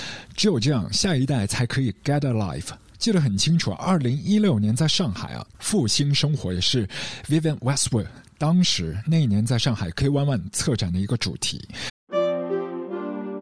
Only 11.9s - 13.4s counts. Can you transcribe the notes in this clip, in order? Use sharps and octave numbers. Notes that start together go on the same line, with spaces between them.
F3 C4 D5
G4
G3 A#3 D4 F4